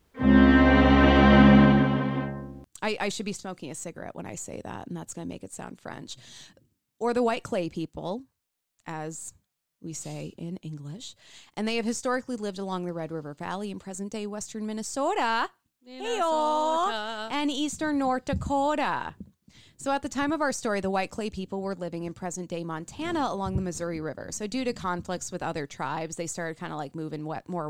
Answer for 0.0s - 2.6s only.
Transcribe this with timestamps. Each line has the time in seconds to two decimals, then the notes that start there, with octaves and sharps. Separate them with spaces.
0.19 C#2 C4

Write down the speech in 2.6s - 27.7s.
I, I should be smoking a cigarette when I say that, and that's going to make it sound French. Or the white clay people, as we say in English. And they have historically lived along the Red River Valley in present day western Minnesota Minnesota. and eastern North Dakota. So at the time of our story, the white clay people were living in present day Montana along the Missouri River. So due to conflicts with other tribes, they started kind of like moving wet, more